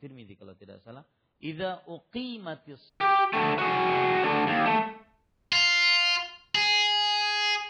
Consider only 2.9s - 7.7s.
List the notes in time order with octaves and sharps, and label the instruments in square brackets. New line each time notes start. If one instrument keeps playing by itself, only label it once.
[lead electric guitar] G4
D3 A3
F#4 G#4
D3 A3
D#2
A3
[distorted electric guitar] F4
G#4